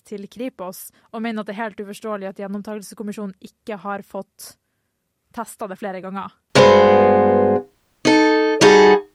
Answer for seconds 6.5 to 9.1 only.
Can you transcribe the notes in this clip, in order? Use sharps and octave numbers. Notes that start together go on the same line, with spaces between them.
G2 G#3 B3 F#4 C5
D#4 A4
G3 D#4 F#4 G#4 A4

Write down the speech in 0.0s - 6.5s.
til Kripos, og mener at det er helt uforståelig at Gjennomtakelseskommisjonen ikke har fått testa det flere ganger,